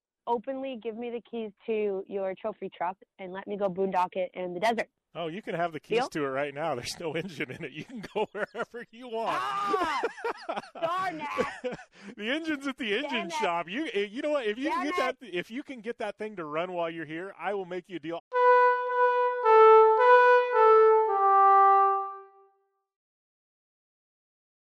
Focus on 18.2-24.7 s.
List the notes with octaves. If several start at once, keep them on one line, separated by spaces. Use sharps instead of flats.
B4
B4
A4
B4
A4
G4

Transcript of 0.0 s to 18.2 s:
openly give me the keys to your trophy truck and let me go boondock it in the desert. Oh, you can have the keys to it right now. There's no engine in it. You can go wherever you want. Ah, darn it. the engine's at the engine shop. You eh, you know what? If you can Damn get that if you can get that thing to run while you're here, I will make you a deal.